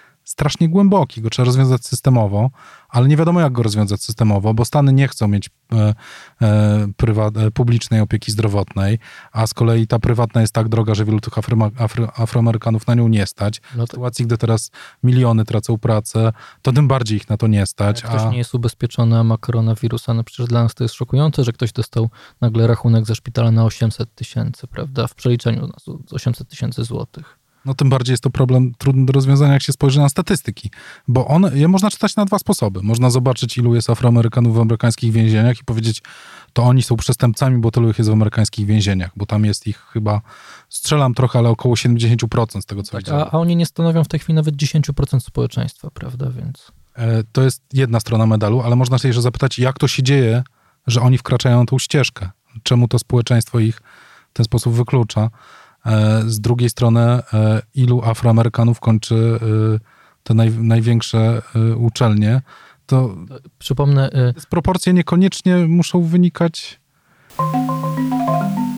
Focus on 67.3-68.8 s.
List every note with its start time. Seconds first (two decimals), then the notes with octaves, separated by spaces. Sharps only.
67.39 D#3
67.54 C4 F#5
67.69 D#3
67.83 D#3
67.97 C4
68.12 C4 F#5
68.20 F5
68.28 D#3 E5
68.34 F5
68.41 G3
68.57 B3